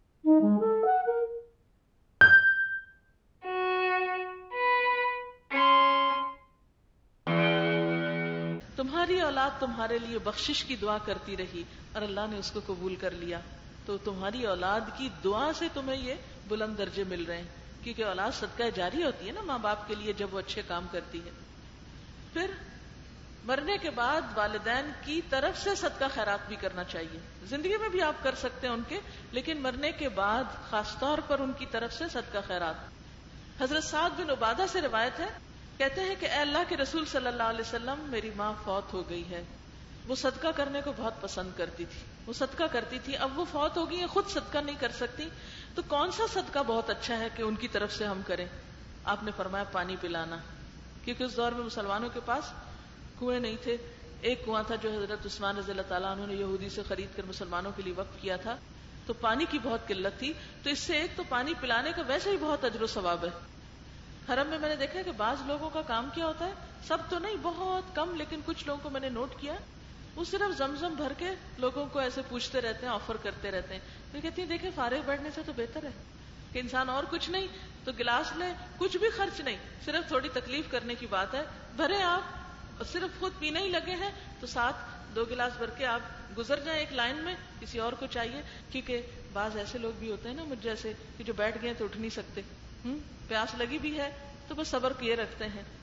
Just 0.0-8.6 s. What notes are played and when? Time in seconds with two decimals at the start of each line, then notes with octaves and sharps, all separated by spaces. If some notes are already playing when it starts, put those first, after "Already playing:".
0.24 D#4
0.41 G#3
0.59 A4
0.85 F#5
1.06 A#4
2.21 G6
3.46 F#4
4.54 B4
5.51 C#4 C6
7.27 E2